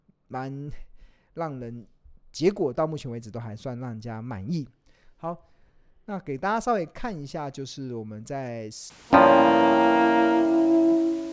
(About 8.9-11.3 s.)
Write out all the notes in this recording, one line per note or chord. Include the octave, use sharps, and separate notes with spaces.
G2 F3 A#3 B3 C#4 E4